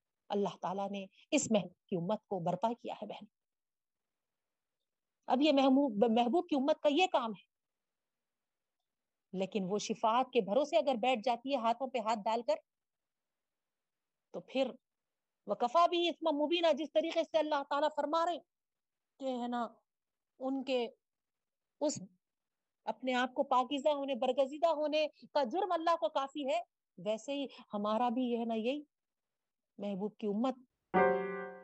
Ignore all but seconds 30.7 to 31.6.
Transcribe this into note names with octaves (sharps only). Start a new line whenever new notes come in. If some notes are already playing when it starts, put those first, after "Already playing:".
F#3 G4 C5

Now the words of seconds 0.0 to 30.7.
اللہ تعالیٰ نے اس محبوب کی امت کو برپا کیا ہے بہن۔ اب یہ محبوب محبوب کی امت کا یہ کام ہے۔ لیکن وہ شفاعت کے بھروسے اگر بیٹھ جاتی ہے ہاتھوں پہ ہاتھ ڈال کر، تو پھر وہ کفا بھی اسما مبینہ جس طریقے سے اللہ تعالیٰ فرما رہے کہ ہے نا، ان کے اس اپنے آپ کو پاکیزہ ہونے، برگزیدہ ہونے کا جرم اللہ کو کافی ہے، ویسے ہی ہمارا بھی یہ ہے نا یہی محبوب کی امت